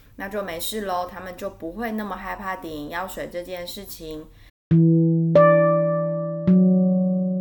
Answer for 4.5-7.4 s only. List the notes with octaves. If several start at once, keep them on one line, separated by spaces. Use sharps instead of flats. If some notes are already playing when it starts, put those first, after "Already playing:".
E3
D5
F#3